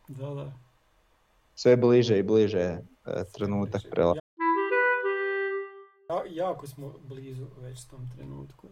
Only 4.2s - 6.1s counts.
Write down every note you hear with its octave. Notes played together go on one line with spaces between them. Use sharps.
E4
G4
B4
G4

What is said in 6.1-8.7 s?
Ja, jako smo blizu već tom trenutku.